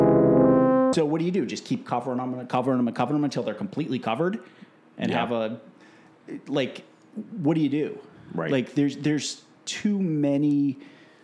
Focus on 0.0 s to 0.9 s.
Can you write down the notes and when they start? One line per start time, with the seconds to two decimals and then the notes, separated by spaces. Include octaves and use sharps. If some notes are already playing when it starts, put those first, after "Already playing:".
Already playing: C#2 C3 E3 G#3
0.31 C4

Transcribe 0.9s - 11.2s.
So what do you do? Just keep covering them and covering them and covering them until they're completely covered, and Yeah. have a like. What do you do? Right. Like there's there's too many